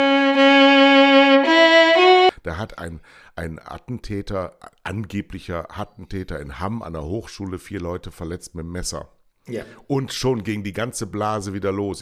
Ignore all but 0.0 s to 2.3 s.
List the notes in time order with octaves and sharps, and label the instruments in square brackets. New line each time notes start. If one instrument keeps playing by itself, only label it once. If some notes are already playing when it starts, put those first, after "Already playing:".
Already playing: [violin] C#4
C#4
E4
F#4